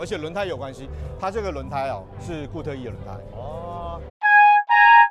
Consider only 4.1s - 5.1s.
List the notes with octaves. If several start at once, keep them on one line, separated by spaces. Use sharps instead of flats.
G#5
G#5 A#5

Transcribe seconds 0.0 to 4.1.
而且轮胎有关系，它这个轮胎哦是固特异的轮胎。哦。